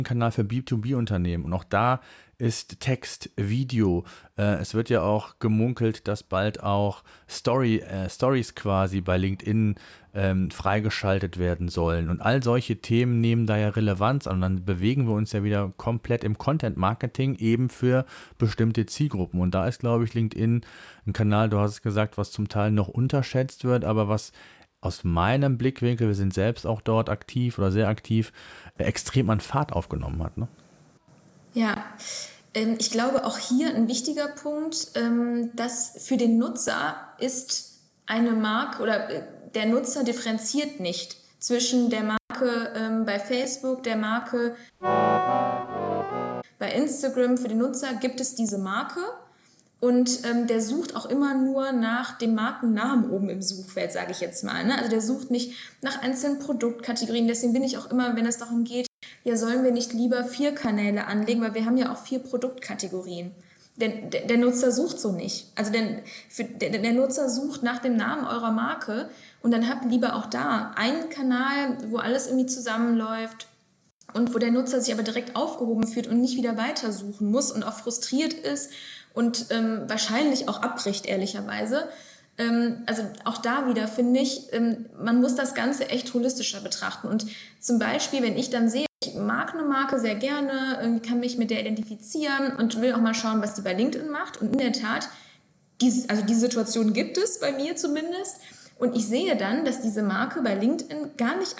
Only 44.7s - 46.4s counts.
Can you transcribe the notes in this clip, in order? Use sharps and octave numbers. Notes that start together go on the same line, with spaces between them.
A2 E3 G3 F#4
B2 G3 C4
G2 D3 G3 A#3 F#4
F4
E4
G4
B2 F#3 B3 G#4